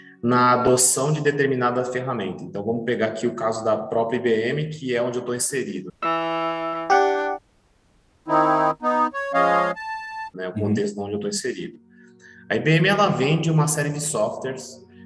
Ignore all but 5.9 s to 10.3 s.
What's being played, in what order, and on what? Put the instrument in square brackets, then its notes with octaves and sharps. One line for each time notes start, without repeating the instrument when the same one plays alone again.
[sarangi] E3 [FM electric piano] E6
[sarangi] D4 [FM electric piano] G4 F#5
[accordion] D#3 C4 D#4 E4
B3 D#4
C#5
F3 G#3 C#4 C#5 D#5 F5
A5